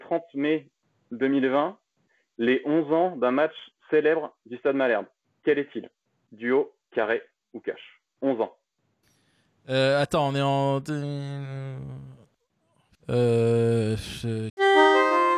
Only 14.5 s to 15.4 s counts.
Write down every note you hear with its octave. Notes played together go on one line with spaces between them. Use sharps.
G4
D#4
C5
F4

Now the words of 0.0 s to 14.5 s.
30 mai 2020 les 11 ans d'un match célèbre du Stade Malherbe. Quel est-il? Duo, carré ou cash 11 ans. Euh, attends, on est en. Euh. je-